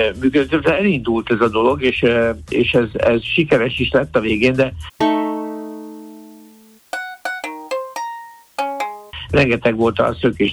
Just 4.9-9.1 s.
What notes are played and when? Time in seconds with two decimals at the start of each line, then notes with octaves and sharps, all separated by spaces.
5.00 A3 D#4 E5 C#6
6.93 F#5
7.25 F#5
7.44 D#3
7.71 C5
7.96 A#5
8.58 C#4
8.80 G#3